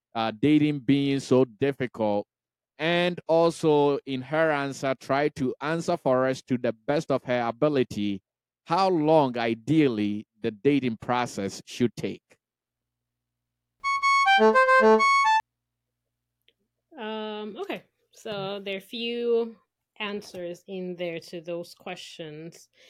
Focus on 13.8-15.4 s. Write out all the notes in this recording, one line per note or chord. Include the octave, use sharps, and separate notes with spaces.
C#6
C#6
G5
A3
C5
C5
A3
C#6
A5